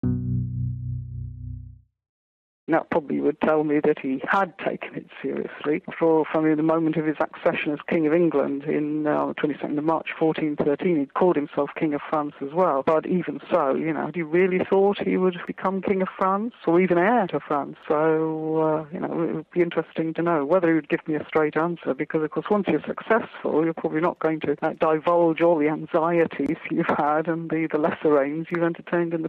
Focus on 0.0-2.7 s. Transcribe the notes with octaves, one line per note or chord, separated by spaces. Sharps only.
B1 F#2 B2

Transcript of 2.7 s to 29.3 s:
That probably would tell me that he had taken it seriously. For from the moment of his accession as King of England in uh, 22nd of March 1413, he'd called himself King of France as well. But even so, you know, had he really thought he would become King of France or even heir to France? So, uh, you know, it would be interesting to know whether he would give me a straight answer because, of course, once you're successful, you're probably not going to uh, divulge all the anxieties you've had and the, the lesser aims you've entertained in the